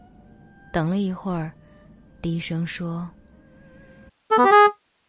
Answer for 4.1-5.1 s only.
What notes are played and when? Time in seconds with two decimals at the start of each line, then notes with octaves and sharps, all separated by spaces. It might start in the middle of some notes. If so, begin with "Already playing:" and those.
4.31 A4
4.38 B3
4.44 G4
4.51 G#4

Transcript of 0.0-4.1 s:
等了一会儿，低声说